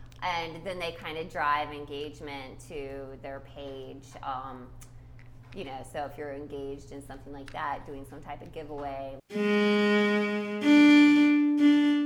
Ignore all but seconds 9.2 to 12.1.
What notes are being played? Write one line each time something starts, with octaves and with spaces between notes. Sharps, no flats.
G#3
D4
D4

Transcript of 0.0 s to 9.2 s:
and then they kind of drive engagement to their page. Um, you know, so if you're engaged in something like that, doing some type of giveaway